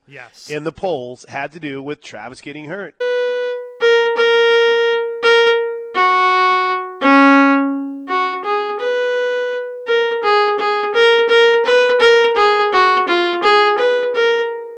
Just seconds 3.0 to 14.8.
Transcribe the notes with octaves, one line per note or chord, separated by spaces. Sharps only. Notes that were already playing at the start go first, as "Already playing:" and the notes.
Already playing: B4
A#4
A#4
A#4
F#4
C#4
F#4
G#4
B4
A#4
G#4
G#4
A#4
A#4
B4
A#4
G#4
F#4
F4
G#4
B4
A#4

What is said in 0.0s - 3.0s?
Yes. In the polls had to do with Travis getting hurt.